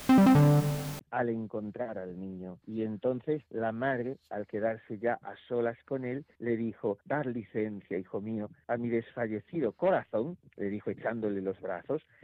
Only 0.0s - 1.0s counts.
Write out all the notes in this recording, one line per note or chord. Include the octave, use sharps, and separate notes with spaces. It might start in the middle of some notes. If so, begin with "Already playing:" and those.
C4
G3
C4
D3